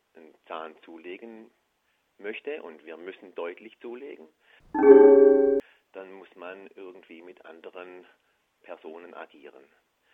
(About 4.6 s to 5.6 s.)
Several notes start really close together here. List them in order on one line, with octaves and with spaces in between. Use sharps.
D#4 C#4 G#4 G4 C#5